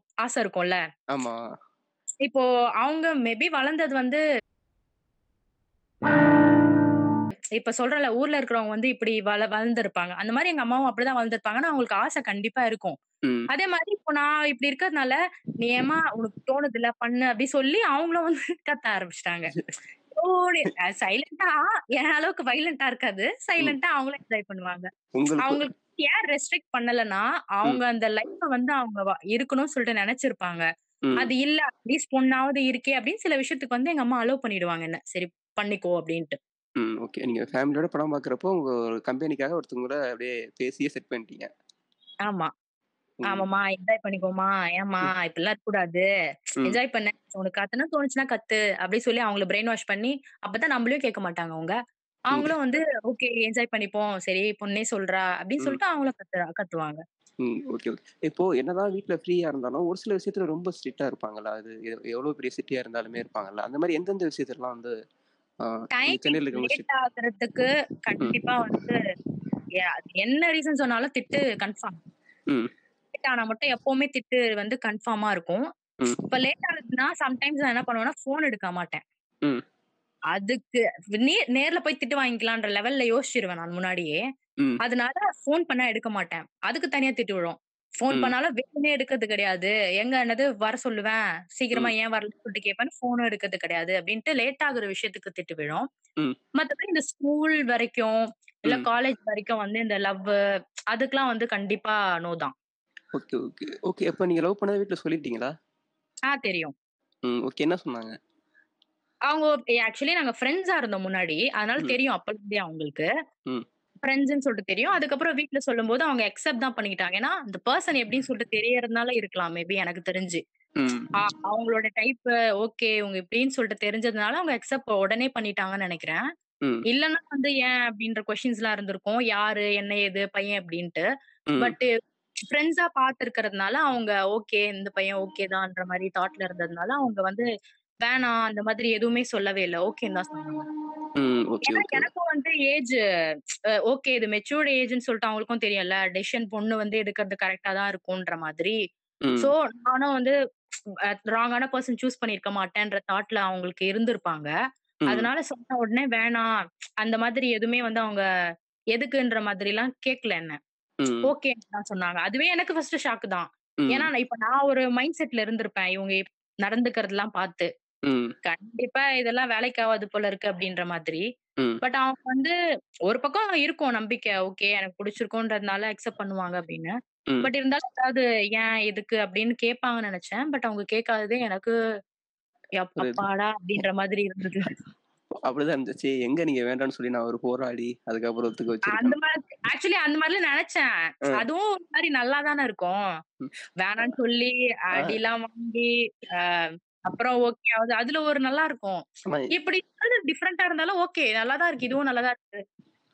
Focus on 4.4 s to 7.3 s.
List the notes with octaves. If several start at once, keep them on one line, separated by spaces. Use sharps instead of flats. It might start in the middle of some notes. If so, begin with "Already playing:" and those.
A2 C#3 E3 G3 D4 D#4